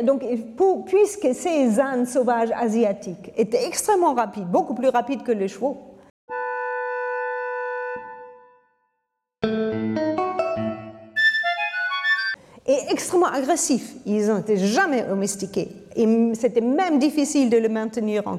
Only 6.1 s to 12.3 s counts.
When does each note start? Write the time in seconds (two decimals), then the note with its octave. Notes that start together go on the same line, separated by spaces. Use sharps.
6.30 B4 A5
9.44 A3
9.72 A2
9.96 D#4
10.18 F#4
10.39 E5
10.57 A2
11.16 A6
11.32 A6
11.44 F5
11.57 G#5
11.72 F#6
11.90 C#6
12.03 A6
12.17 G6